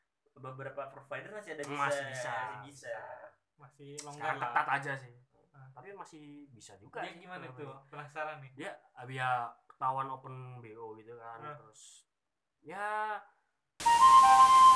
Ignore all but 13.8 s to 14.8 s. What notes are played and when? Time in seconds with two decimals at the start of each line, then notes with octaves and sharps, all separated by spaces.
13.86 A#5
14.00 C6
14.23 G5
14.38 C6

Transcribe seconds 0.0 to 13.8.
beberapa provider masih ada bisa masih bisa. Masih bisa Masih longgar sekarang lah. ketat aja sih Ah. tapi masih bisa juga Dia sih gimana tuh? Penasaran nih. dia abis ya ketahuan open BO gitu kan Ah. terus ya